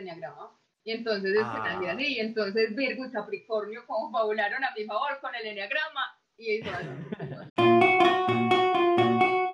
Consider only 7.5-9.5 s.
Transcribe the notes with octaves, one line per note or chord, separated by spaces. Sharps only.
A#2 F4
F#4
F4
F#4
A#2 F#4
F#4
F4
A#2 F#4
F#4